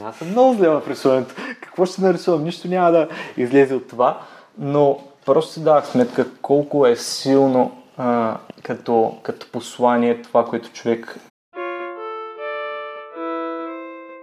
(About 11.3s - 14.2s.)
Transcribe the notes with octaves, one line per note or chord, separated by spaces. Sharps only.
F4 C#5
A4
A4 D5
E4 B4
C5